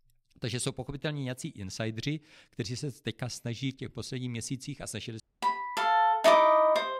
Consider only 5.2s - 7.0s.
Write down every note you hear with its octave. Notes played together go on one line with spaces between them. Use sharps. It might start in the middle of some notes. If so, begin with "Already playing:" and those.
B5
A4 F5
D#4 E4 D#5 D6
C5